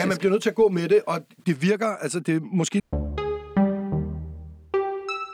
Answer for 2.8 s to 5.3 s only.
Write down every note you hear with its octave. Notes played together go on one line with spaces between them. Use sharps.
D2
G#4
G3
D#2
G4
E6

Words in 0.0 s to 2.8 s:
Ja, man bliver nødt til at gå med det, og det virker, altså det måske